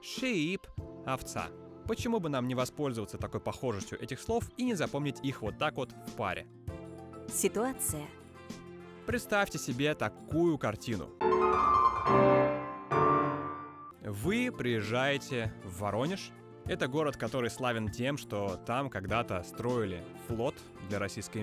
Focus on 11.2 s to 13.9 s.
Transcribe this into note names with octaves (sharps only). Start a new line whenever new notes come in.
F#2 F#3 A3 A5
C6
D#6
D6
C6
D6
C6
C6
D6
C2 C3 G3 D4 C6
F#1 F#2 D3 D6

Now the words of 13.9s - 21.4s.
Вы приезжаете в Воронеж. Это город, который славен тем, что там когда-то строили флот для Российской